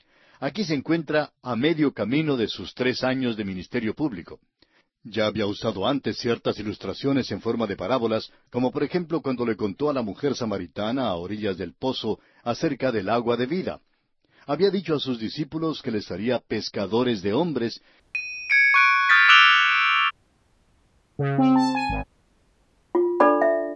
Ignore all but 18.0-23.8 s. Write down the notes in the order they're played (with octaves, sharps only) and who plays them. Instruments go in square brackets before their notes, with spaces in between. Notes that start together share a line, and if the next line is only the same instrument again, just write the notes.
[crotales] D#7
G#6 C#7 D7
C#6 F#6 D7
D#6 F6 G6 A6 B6
D6 E6 F#6 D7 F7 G7
[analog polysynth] C#3
C4
A5
G#5
G#1
[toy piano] F4
D4 A4 D5 B5
E5